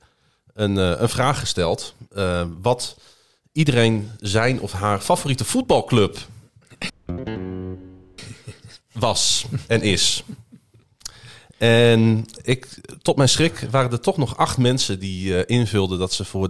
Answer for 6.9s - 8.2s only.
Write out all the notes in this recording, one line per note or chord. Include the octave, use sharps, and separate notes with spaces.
F2
C3
A2
F#2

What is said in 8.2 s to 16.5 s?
was en is. En ik, tot mijn schrik waren er toch nog acht mensen die uh, invulden dat ze voor